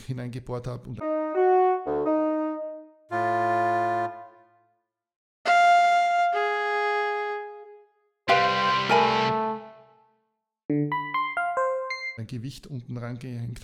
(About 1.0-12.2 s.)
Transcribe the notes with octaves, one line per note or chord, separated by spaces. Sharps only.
D#4
F#4
D2
D#4
A2 F4
F5
G#4
C2 G3 G4 B4 C5 F5
A3 A#4 G#5 B5
D3
B5
C6
F5
C5
C7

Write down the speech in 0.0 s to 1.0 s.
hineingebohrt habe und